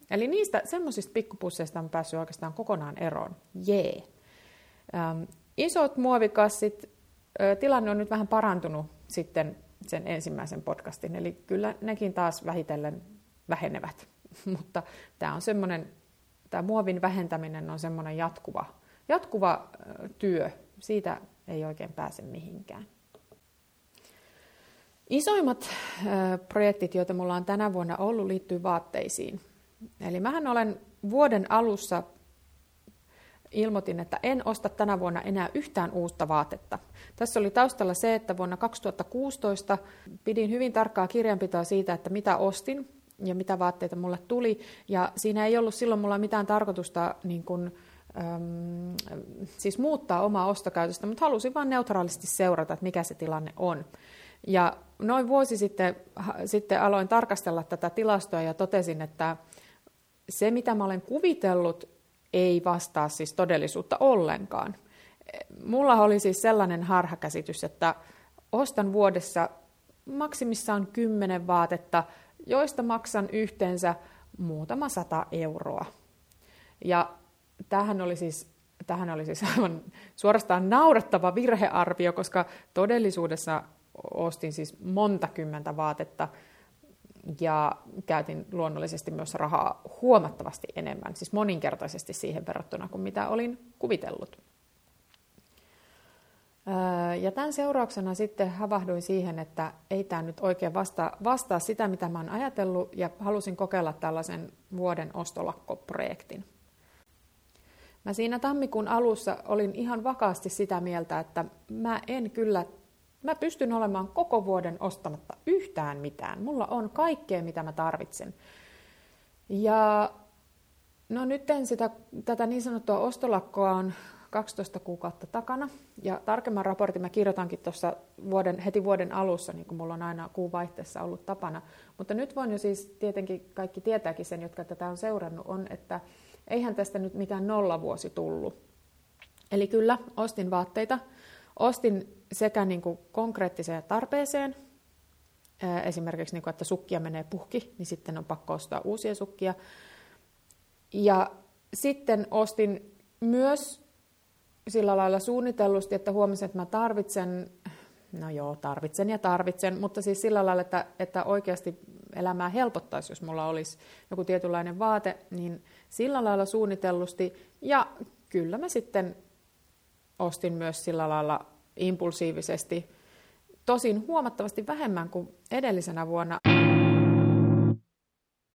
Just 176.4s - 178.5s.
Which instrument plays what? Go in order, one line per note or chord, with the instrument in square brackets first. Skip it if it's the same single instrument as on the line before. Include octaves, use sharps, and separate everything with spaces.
[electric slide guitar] A2 D#3 E3 C#4 F4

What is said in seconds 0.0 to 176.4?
Eli niistä semmoisista pikkupusseista on päässyt oikeastaan kokonaan eroon. Jee. Ähm, isot muovikassit, tilanne on nyt vähän parantunut sitten sen ensimmäisen podcastin, eli kyllä nekin taas vähitellen vähenevät. Mutta tämä on semmoinen, tämä muovin vähentäminen on semmoinen jatkuva, jatkuva työ. Siitä ei oikein pääse mihinkään. Isoimmat projektit, joita mulla on tänä vuonna ollut, liittyy vaatteisiin. Eli mähän olen vuoden alussa ilmoitin, että en osta tänä vuonna enää yhtään uutta vaatetta. Tässä oli taustalla se, että vuonna 2016 pidin hyvin tarkkaa kirjanpitoa siitä, että mitä ostin ja mitä vaatteita mulle tuli. Ja siinä ei ollut silloin mulla mitään tarkoitusta niin kun, äm, siis muuttaa omaa ostokäytöstä, mutta halusin vain neutraalisti seurata, että mikä se tilanne on. Ja noin vuosi sitten, sitten aloin tarkastella tätä tilastoa ja totesin, että se mitä mä olen kuvitellut ei vastaa siis todellisuutta ollenkaan. Mulla oli siis sellainen harhakäsitys, että ostan vuodessa maksimissaan kymmenen vaatetta, joista maksan yhteensä muutama sata euroa. Ja tähän oli siis, tähän oli siis aivan suorastaan naurettava virhearvio, koska todellisuudessa ostin siis monta kymmentä vaatetta ja käytin luonnollisesti myös rahaa huomattavasti enemmän, siis moninkertaisesti siihen verrattuna kuin mitä olin kuvitellut. Ja tämän seurauksena sitten havahduin siihen, että ei tämä nyt oikein vastaa, vastaa sitä, mitä mä oon ajatellut, ja halusin kokeilla tällaisen vuoden ostolakkoprojektin. Mä siinä tammikuun alussa olin ihan vakaasti sitä mieltä, että mä en kyllä, mä pystyn olemaan koko vuoden ostamatta yhtään mitään. Mulla on kaikkea, mitä mä tarvitsen. Ja no nyt sitä, tätä niin sanottua ostolakkoa on 12 kuukautta takana. Ja tarkemman raportin mä kirjoitankin tuossa vuoden, heti vuoden alussa, niin kuin mulla on aina kuun vaihteessa ollut tapana. Mutta nyt voin jo siis tietenkin kaikki tietääkin sen, jotka tätä on seurannut, on, että eihän tästä nyt mikään nollavuosi tullut. Eli kyllä, ostin vaatteita. Ostin sekä niin kuin konkreettiseen tarpeeseen, esimerkiksi niin kuin, että sukkia menee puhki, niin sitten on pakko ostaa uusia sukkia. Ja sitten ostin myös sillä lailla suunnitellusti, että huomasin, että mä tarvitsen, no joo, tarvitsen ja tarvitsen, mutta siis sillä lailla, että, että oikeasti elämää helpottaisi, jos mulla olisi joku tietynlainen vaate, niin sillä lailla suunnitellusti. Ja kyllä mä sitten ostin myös sillä lailla impulsiivisesti. Tosin huomattavasti vähemmän kuin edellisenä vuonna.